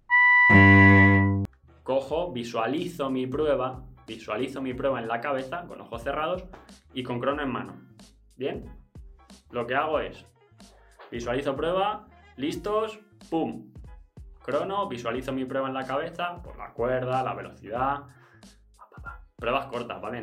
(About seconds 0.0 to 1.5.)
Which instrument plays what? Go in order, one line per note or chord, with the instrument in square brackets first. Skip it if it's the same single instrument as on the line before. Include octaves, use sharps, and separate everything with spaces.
[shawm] B5
[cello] G2